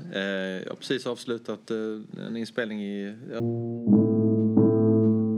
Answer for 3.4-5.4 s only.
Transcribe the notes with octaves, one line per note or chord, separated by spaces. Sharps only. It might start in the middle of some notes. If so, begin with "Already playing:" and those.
Already playing: A#2
G#2
A2
A2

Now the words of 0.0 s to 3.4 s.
Eh, jag har precis avslutat eh, en inspelning i,